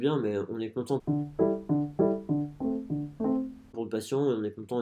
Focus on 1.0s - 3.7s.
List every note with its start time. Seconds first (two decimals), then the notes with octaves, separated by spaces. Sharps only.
1.07 D3
1.39 G3 E4 A4
1.69 D3
1.99 G3 E4 A4
2.29 D3
2.60 A3 C4
2.90 D3
3.20 A3 C4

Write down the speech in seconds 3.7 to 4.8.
pour le patient, on est content